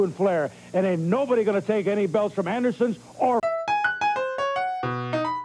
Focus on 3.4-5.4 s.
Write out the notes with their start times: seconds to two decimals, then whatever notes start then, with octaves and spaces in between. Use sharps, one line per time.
3.43 E5
3.68 G#5
3.84 F#6
4.01 G#5
4.16 C5
4.38 C#5
4.56 F#5
4.83 B2
5.13 D#4
5.25 B5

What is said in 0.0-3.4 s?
and Flair, and ain't nobody going to take any belts from Anderson's or